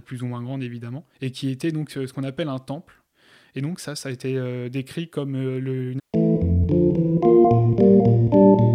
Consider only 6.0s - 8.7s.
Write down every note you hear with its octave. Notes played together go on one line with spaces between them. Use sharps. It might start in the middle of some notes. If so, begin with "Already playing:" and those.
E3 A3
F2
D3 F3
E3
A#3 F4
A#2
G3 A#3
A#2
G3 D4
A#2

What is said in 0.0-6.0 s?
plus ou moins grande évidemment, et qui était donc euh, ce qu'on appelle un temple. Et donc ça, ça a été euh, décrit comme une